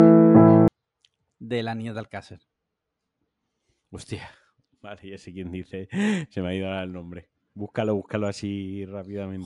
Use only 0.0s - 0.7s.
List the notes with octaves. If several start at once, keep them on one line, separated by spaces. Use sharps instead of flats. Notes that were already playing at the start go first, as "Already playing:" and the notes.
Already playing: E3 A3 E4
A2 E3 A3 E4